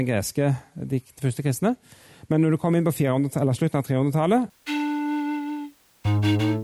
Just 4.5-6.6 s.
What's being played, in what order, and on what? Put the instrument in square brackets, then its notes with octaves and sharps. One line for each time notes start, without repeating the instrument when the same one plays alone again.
[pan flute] D4
[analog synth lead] G#2 [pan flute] D#4
[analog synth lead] G#2 [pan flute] D#4
[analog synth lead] A2 [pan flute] D#4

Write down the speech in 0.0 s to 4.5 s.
den greske, de første kristne. Men når du kom inn på 400, eller slutten av 300-tallet,